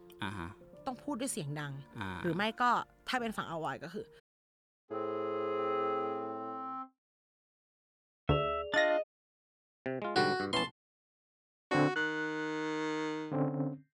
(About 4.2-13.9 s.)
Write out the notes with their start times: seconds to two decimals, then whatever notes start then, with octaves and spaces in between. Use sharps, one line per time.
4.91 A2 C4 G#4
8.29 D2 G#4 D5 E5 F7
8.74 D4 F4 D#5 A6 A#6
9.86 C3
10.02 G#3 F4
10.16 G#2 D3 G3 F#4
10.40 G2
10.53 E3 B3 C#4 A5 C6
11.71 D3 C4 D4 F#4
11.96 D#3 F#6
13.31 D3 C4 C#4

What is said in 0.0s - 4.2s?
อ่าฮะต้องพูดด้วยเสียงดังอ่าหรือไม่ก็ถ้าเป็นฝั่งอวอยก็คือ